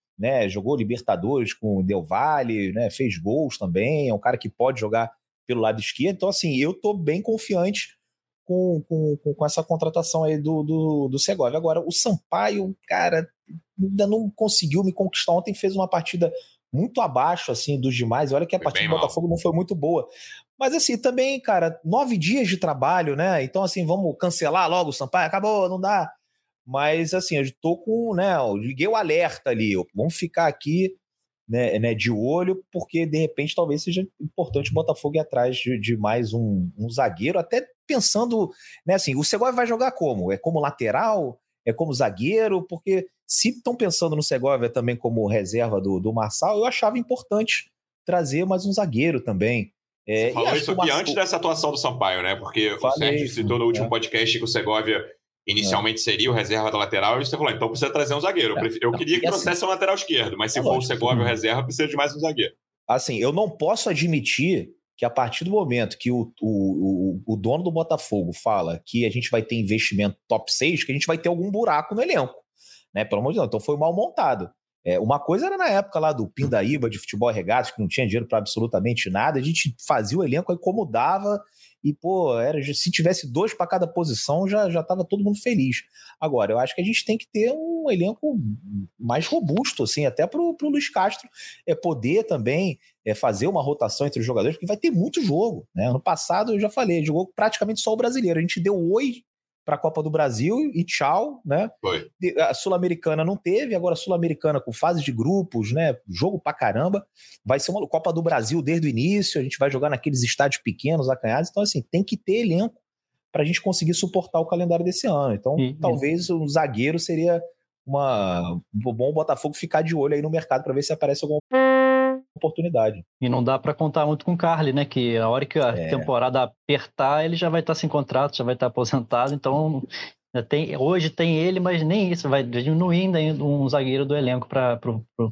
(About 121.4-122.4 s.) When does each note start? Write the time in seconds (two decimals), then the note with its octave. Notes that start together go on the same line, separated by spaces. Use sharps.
121.53 C4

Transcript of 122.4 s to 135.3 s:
oportunidade. E não dá para contar muito com o Carly, né? Que a hora que a é. temporada apertar, ele já vai estar sem contrato, já vai estar aposentado, então tem, hoje tem ele, mas nem isso, vai diminuindo ainda um zagueiro do elenco para